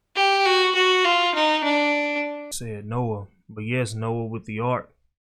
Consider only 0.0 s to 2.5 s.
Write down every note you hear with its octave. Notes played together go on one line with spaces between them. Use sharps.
G4
F#4
F#4
F4
D#4
D4